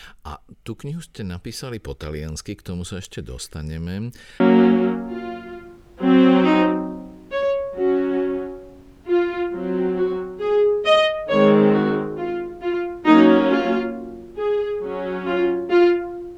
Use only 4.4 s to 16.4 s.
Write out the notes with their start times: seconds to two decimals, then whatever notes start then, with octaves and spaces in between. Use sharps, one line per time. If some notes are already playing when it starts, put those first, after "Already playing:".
Already playing: F#3 A#3 C#4
5.11 F4
6.00 F#3 C4
6.44 D#4
7.32 C#5
7.76 F#3 C#4 F#4
9.09 F4
9.52 F#3 C4
9.97 F#4
10.41 G#4
10.85 D#5
11.29 D#3 G#3 C4 C#5
11.73 F#4
12.18 F4
12.62 F4
13.05 F#3 A#3 C#4 D#4
13.50 F4
14.38 G#4
14.82 F#3 C#4
15.26 F4
15.70 F4